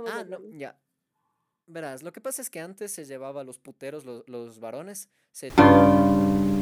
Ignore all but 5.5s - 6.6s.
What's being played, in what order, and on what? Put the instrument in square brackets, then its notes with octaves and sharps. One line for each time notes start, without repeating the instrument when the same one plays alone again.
[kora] G2 C#3 F4 G5